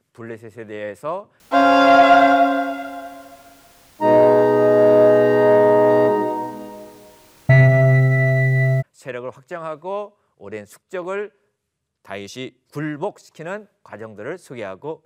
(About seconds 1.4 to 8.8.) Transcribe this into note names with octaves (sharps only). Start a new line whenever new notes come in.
C#4 C5 F5
B2 G#3 D#4 A#5
C3 E5 B6